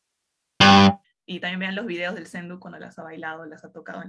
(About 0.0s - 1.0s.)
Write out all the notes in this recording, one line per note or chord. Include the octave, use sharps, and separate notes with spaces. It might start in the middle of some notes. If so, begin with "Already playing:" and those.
G2